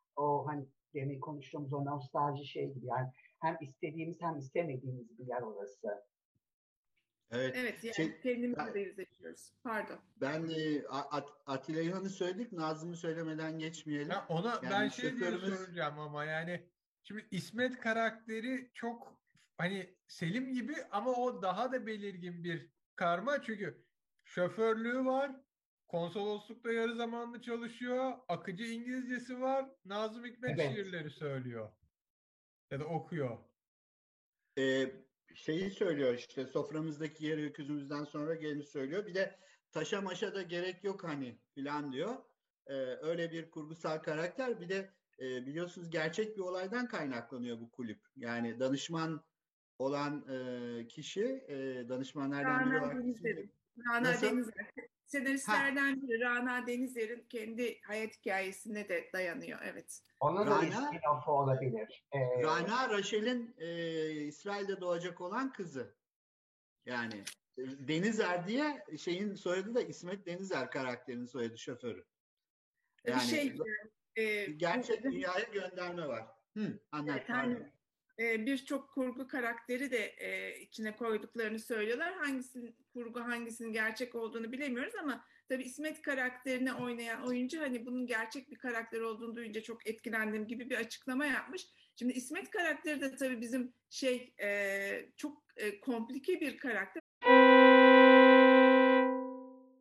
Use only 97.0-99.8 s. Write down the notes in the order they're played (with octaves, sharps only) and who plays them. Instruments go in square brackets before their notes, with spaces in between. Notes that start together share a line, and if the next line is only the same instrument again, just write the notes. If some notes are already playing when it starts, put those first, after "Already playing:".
[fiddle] C4 B4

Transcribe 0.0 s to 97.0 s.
o hani demin konuştuğumuz o nostalji şey gibi yani hem istediğimiz hem istemediğimiz bir yer orası. Evet. Evet yani Şey- kendimizle de yüzleşiyoruz. Pardon. Ben e, At- Atilla İlhan'ı söyledik. Nazım'ı söylemeden geçmeyelim. Ya ona Yani ben şey diye şoförümüz- soracağım ama yani şimdi İsmet karakteri çok hani Selim gibi ama o daha da belirgin bir karma çünkü şoförlüğü var. Konsoloslukta yarı zamanlı çalışıyor. Akıcı İngilizcesi var. Nazım Hikmet Evet. şiirleri söylüyor. Ya da okuyor. Ee, şeyi söylüyor işte soframızdaki yeri öküzümüzden sonra geleni söylüyor. Bir de taşa maşa da gerek yok hani filan diyor. Ee, öyle bir kurgusal karakter. Bir de e, biliyorsunuz gerçek bir olaydan kaynaklanıyor bu kulüp. Yani danışman olan e, kişi e, danışmanlardan biri Denizler'in. Rana Nasıl? Denizler. Senaristlerden biri Rana Denizler'in kendi hayat hikayesine de dayanıyor. Evet. Onun da bir Rana- spin-off'u olabilir. Ee, Rana Raşel'in e, İsrail'de doğacak olan kızı. Yani e, Denizer diye şeyin soyadı da İsmet Denizer karakterinin soyadı şoförü. bir şey e, gerçek bu- dünyaya gönderme var. Hı, anlat. Evet, hani e, birçok kurgu karakteri de e, içine koyduklarını söylüyorlar. Hangisinin kurgu hangisinin gerçek olduğunu bilemiyoruz ama tabii İsmet karakterini oynayan oyuncu hani bunun gerçek bir karakter olduğunu duyunca çok etkilendiğim gibi bir açıklama yapmış. Şimdi İsmet karakteri de tabii bizim şey e, çok e, komplike bir karakter.